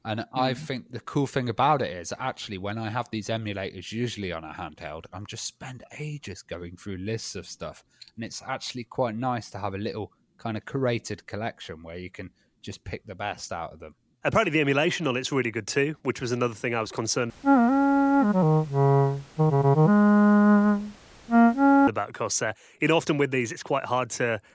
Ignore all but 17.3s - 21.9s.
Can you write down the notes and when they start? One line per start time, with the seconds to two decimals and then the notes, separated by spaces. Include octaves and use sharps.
17.46 C#4
17.58 A#3
17.70 C#4
18.24 G#3
18.33 F#3
18.43 D#3
18.67 C#3
19.39 D#3
19.51 C#3
19.63 C#3
19.75 D#3
19.87 G#3
21.31 A#3
21.55 C#4